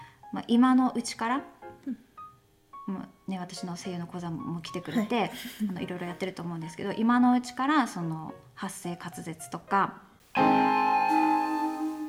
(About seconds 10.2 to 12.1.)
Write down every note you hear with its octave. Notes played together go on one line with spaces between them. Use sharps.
D#3 G#3 C4 G#5 A5
D#4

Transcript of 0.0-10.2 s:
まあ、今のうちから、もうね、私の声優の講座も来てくれて、あのいろいろやってると思うんですけど今のうちからその発声滑舌とか